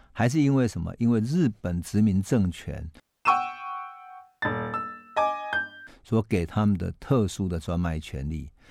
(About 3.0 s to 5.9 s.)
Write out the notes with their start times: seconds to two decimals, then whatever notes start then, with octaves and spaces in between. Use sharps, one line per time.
3.25 F#5 G5 C#6 E6 D#7 E7
4.42 D#1 A6
4.74 E6
5.16 D#5 G#5 D6
5.53 G6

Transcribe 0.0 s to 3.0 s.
还是因为什么？因为日本殖民政权